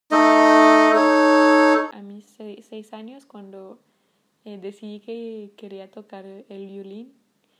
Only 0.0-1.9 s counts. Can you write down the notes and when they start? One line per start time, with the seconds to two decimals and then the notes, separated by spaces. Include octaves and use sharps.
0.11 A3 D#4 A4 D#5
0.93 D#4 A4 C#5